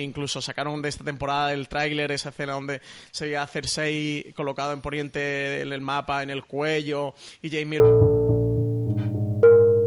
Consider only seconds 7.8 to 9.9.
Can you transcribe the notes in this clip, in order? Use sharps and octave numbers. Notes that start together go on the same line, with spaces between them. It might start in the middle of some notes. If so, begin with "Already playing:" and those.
Already playing: A#1 A4
A#1
A#1
A#1
G#2
G#2
G#2 A#4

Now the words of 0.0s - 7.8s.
incluso sacaron de esta temporada el tráiler, esa escena donde se veía Cersei colocado en poniente en el mapa, en el cuello y Jamie